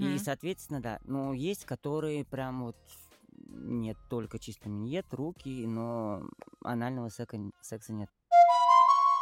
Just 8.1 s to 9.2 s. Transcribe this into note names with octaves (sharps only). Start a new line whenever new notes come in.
F5
B5
C6
C#6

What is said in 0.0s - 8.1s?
И, соответственно, да, ну, есть, которые прям вот нет, только чисто миньет, руки, но анального секса, секса нет.